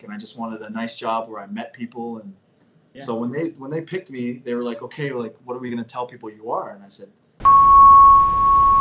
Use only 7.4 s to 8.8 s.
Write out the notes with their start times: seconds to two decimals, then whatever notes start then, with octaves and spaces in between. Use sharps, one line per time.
7.45 C#6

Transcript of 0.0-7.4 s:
And I just wanted a nice job where I met people. And Yeah. so when they, when they picked me, they were like, okay, like, what are we going to tell people you are? And I said,